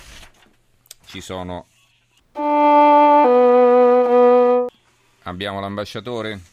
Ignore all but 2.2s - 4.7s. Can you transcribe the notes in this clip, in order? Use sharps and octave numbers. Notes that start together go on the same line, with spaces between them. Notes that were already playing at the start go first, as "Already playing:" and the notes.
D4
B3
B3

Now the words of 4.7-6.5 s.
Abbiamo l'ambasciatore?